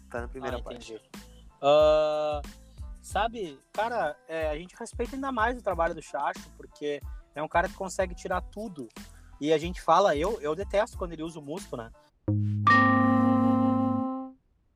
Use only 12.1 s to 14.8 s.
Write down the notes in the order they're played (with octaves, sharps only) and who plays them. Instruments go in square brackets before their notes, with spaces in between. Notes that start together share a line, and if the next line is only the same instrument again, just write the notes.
[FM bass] G#2
[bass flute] A#3 [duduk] C4 [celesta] D6 A#6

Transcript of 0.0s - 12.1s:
Tá na primeira Ah, parte. entendi. Ah, sabe, cara, é, a gente respeita ainda mais o trabalho do Chacho, porque é um cara que consegue tirar tudo. E a gente fala, eu, eu detesto quando ele usa o musto, né?